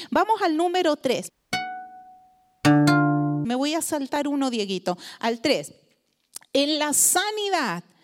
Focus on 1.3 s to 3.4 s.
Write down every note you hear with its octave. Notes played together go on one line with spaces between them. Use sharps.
F#5
D3
F4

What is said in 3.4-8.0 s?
Me voy a saltar uno, Dieguito. Al 3. En la sanidad